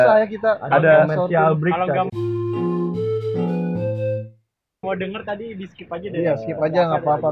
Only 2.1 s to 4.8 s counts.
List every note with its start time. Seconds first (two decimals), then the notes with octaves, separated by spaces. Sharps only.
2.12 A2 F4
2.53 F3 B3 D4 G#4
2.94 A2 A4
3.21 A4
3.34 F3 B3 D4 G#4
3.47 B4
3.75 A2 C5
3.94 C5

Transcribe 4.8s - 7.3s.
mau denger tadi di skip aja deh. Iya, skip aja nggak apa-apa.